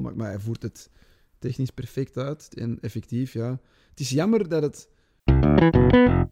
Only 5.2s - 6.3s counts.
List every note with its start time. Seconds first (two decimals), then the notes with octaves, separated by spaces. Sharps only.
5.28 C2
5.43 D2
5.58 E3 F#3
5.73 F#1 B2
5.93 B3
6.06 F1